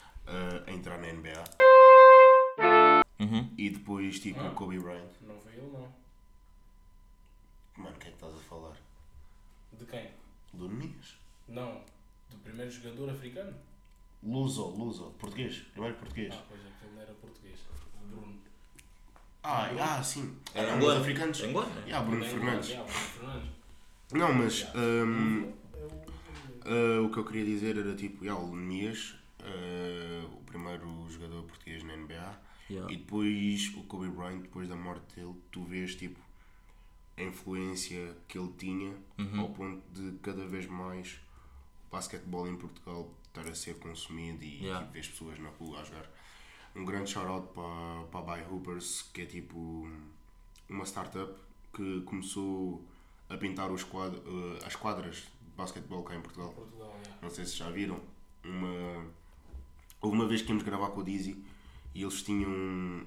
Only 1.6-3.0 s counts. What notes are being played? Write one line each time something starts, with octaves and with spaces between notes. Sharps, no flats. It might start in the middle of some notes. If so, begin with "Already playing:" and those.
Already playing: C5
D3 A3 D4 F4 A4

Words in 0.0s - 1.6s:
uh, a entrar na NBA.